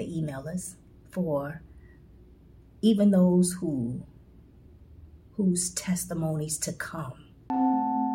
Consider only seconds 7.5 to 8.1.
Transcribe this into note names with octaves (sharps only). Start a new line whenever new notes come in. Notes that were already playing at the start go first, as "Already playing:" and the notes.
Already playing: C4 F#5 A5
A3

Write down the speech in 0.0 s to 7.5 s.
the emailers for even those who whose testimonies to come.